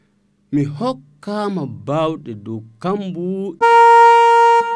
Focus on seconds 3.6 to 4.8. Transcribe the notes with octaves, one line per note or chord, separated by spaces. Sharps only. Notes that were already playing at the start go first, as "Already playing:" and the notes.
A#4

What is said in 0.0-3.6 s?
mi hokkama bawɗe dow kambu